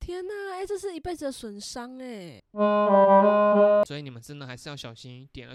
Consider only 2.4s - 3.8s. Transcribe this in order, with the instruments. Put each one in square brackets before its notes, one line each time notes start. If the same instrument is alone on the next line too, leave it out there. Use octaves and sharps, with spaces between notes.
[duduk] G#3
G3
G3
G#3
G#3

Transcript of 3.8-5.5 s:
所以你们真的还是要小心一点了。